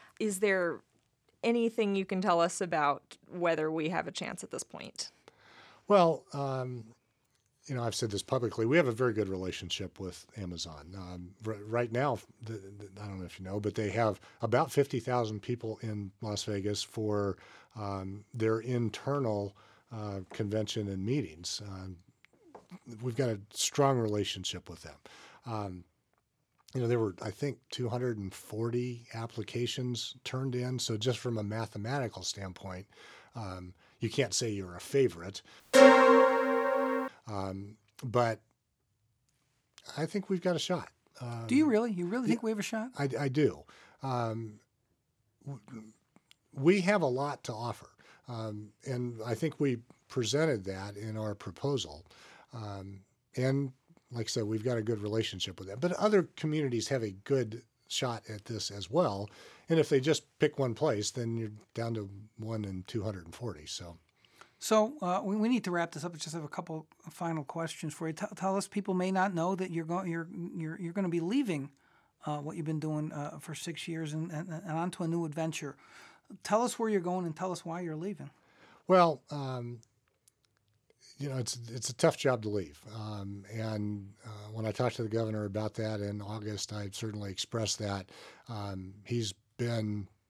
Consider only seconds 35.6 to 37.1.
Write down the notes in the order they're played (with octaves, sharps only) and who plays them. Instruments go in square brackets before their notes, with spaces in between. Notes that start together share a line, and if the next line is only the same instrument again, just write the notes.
[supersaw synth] C4 A#4 C5 C#5